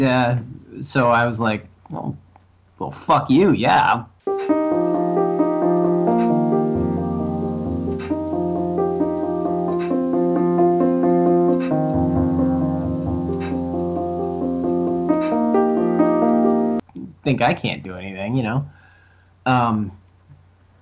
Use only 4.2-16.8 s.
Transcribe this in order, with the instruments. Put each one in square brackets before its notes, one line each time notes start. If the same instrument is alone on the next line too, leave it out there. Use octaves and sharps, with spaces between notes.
[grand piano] G4
D#4
F3
F3
G4
D#4
F3
F3
A#3
D#3
G4
F2
A#3
D#3
G4
F2
G4
D#4
F3
F3
G4
D#4
F3
F3
F4
C4
F3
F3
F4
C4
F3
F3
C4
D#3
F2
F2
C4
D#3
F2
F2
G4
C4
F3
F3
G4
C4
F3
F3
D#4
A#3
G4
F3
D#4
A#3
G4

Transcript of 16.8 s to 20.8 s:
I think I can't do anything, you know. Um,